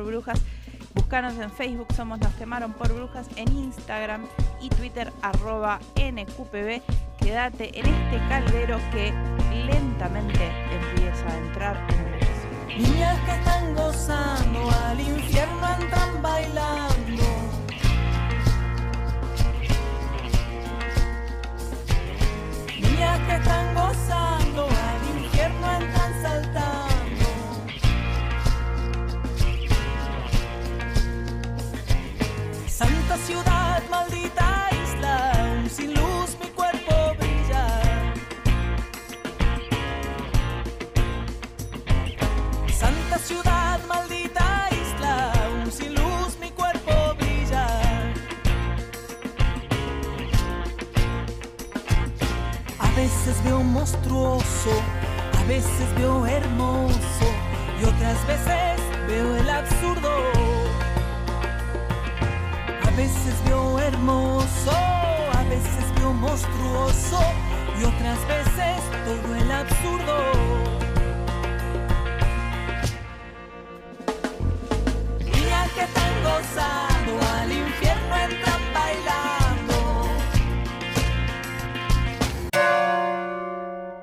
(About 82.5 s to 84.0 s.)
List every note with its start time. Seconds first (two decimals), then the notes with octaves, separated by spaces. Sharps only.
82.53 F#3 F4 D5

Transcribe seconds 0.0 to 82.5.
brujas. Buscanos en Facebook, somos Nos Quemaron por Brujas, en Instagram y Twitter arroba NQPB. Quédate en este caldero que lentamente empieza a entrar en el. Niñas que están gozando, al infierno entran bailando. Niñas que están gozando, al infierno entran saltando. Santa ciudad, maldita monstruoso, a veces veo hermoso y otras veces veo el absurdo. A veces veo hermoso, a veces veo monstruoso y otras veces todo el absurdo. Que están gozando, al infierno entran bailando.